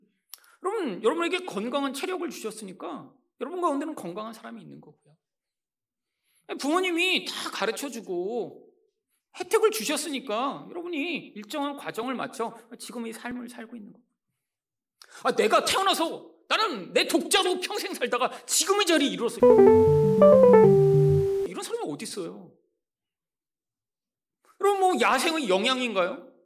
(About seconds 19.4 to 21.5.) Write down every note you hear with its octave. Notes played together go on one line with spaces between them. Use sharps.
B3 B4
A4
B3 G4
A4
F#2
D3
G3
G3 D5
G3 C5
B4
G3
A4
D3 G4
D3
D3
F#2